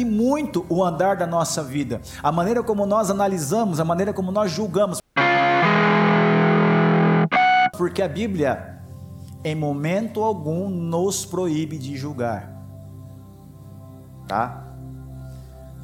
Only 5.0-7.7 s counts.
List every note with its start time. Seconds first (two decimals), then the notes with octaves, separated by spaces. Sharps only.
5.17 C#3 F4
5.62 E3 G#3
7.33 C2 F#5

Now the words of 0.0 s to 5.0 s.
muito o andar da nossa vida. A maneira como nós analisamos, a maneira como nós julgamos,